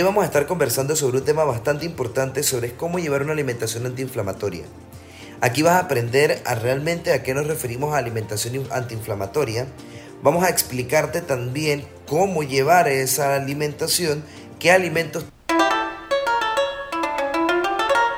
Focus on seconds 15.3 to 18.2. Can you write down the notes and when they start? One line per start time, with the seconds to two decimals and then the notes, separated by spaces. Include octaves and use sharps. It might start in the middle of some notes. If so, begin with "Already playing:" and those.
15.49 E4
15.59 G4
15.71 A4
16.11 C#5
16.27 A#4
16.41 A4
16.57 C#5
16.92 E4
17.03 D4
17.18 C#4
17.34 E4
17.49 F4
17.64 G4
17.79 A4
17.89 C#5
17.95 A#4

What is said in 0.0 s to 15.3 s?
hoy vamos a estar conversando sobre un tema bastante importante sobre cómo llevar una alimentación antiinflamatoria. Aquí vas a aprender a realmente a qué nos referimos a alimentación antiinflamatoria. Vamos a explicarte también cómo llevar esa alimentación, qué alimentos